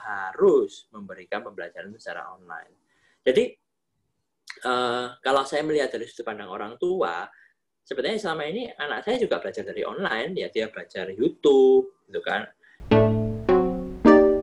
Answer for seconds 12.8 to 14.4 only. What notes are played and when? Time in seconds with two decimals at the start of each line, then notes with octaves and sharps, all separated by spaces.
12.91 A2 A3 D4
13.49 F#3 C4 F#4
14.05 A#3 D#4 G4 D5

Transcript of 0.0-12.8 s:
harus memberikan pembelajaran secara online. Jadi, uh, kalau saya melihat dari sudut pandang orang tua, sebenarnya selama ini anak saya juga belajar dari online, ya dia belajar YouTube, gitu kan